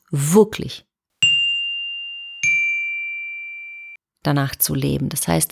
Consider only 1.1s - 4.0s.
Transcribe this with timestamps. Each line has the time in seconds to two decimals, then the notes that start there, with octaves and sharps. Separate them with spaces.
1.22 F7
2.43 D7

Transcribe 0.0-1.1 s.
wirklich